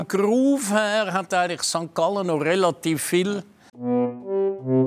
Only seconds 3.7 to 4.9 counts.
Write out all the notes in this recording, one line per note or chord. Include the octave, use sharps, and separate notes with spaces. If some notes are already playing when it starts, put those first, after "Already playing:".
B2
G3
C3